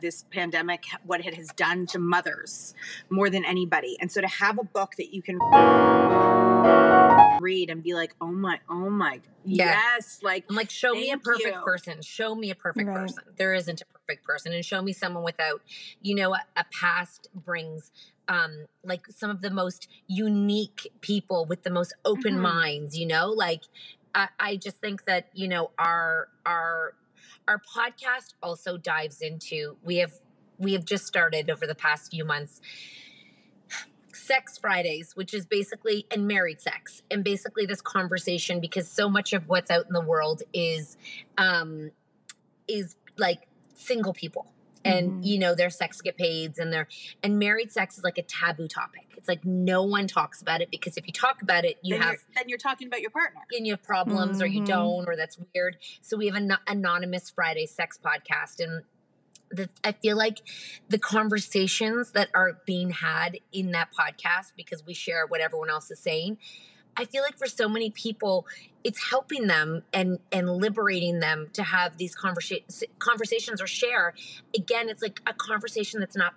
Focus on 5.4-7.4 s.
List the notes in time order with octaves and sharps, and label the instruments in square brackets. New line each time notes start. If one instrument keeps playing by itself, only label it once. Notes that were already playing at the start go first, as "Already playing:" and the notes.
Already playing: [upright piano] A#5
[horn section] E3 A#3 C#4 F#4 [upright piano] G#5
[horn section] A#2 F#3 A#3 D#4 F#4
[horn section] E3 A#3 C#4 F#4 [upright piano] E5
[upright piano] F#5
A#5
G#5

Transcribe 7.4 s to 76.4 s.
read and be like, oh my, oh my, Yeah. yes, like I'm like, show me a perfect you. person. Show me a perfect Right. person. There isn't a perfect person. And show me someone without, you know, a, a past brings um like some of the most unique people with the most open Mhm. minds, you know? Like I, I just think that, you know, our our our podcast also dives into we have we have just started over the past few months sex fridays which is basically and married sex and basically this conversation because so much of what's out in the world is um is like single people and Mhm. you know their sexcapades and their and married sex is like a taboo topic it's like no one talks about it because if you talk about it you then, have you're, then you're talking about your partner. and you have problems or you Mhm. don't or that's weird so we have an anonymous friday sex podcast and the, i feel like the conversations that are being had in that podcast because we share what everyone else is saying i feel like for so many people it's helping them and and liberating them to have these conversa- conversations or share again it's like a conversation that's not